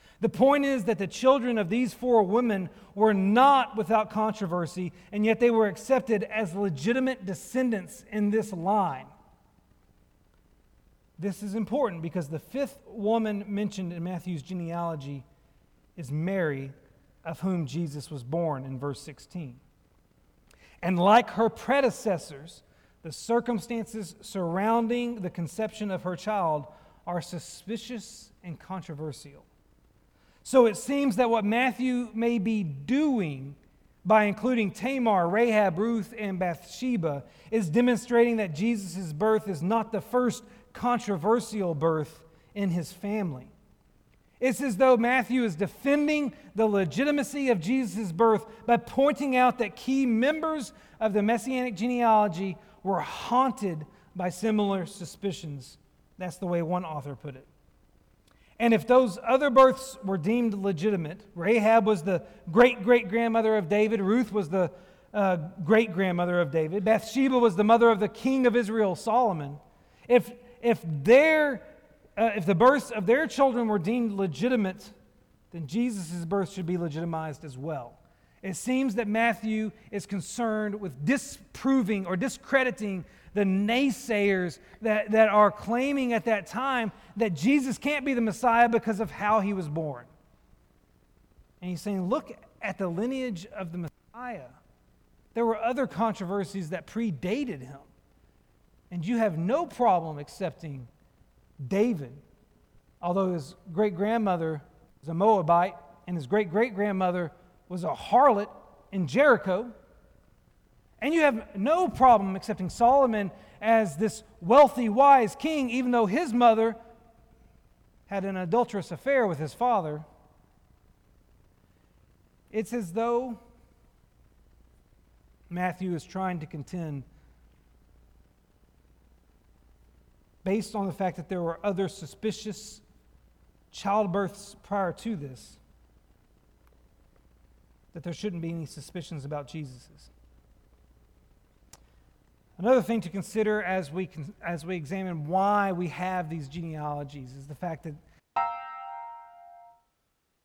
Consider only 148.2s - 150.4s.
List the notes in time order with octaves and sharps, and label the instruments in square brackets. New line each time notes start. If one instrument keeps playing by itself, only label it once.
[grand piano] F5 G5 A#5 E6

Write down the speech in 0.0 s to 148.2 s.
The point is that the children of these four women were not without controversy, and yet they were accepted as legitimate descendants in this line. This is important because the fifth woman mentioned in Matthew's genealogy is Mary, of whom Jesus was born in verse 16. And like her predecessors, the circumstances surrounding the conception of her child are suspicious and controversial. So it seems that what Matthew may be doing by including Tamar, Rahab, Ruth, and Bathsheba is demonstrating that Jesus' birth is not the first controversial birth in his family. It's as though Matthew is defending the legitimacy of Jesus' birth by pointing out that key members of the messianic genealogy were haunted by similar suspicions. That's the way one author put it. And if those other births were deemed legitimate, Rahab was the great great grandmother of David, Ruth was the uh, great grandmother of David, Bathsheba was the mother of the king of Israel, Solomon. If if, their, uh, if the births of their children were deemed legitimate, then Jesus' birth should be legitimized as well. It seems that Matthew is concerned with disproving or discrediting the naysayers that, that are claiming at that time that Jesus can't be the Messiah because of how he was born. And he's saying, look at the lineage of the Messiah. There were other controversies that predated him. And you have no problem accepting David, although his great grandmother was a Moabite and his great great grandmother was a harlot in Jericho. And you have no problem accepting Solomon as this wealthy, wise king, even though his mother had an adulterous affair with his father. It's as though Matthew is trying to contend based on the fact that there were other suspicious childbirths prior to this, that there shouldn't be any suspicions about Jesus's. Another thing to consider as we, as we examine why we have these genealogies is the fact that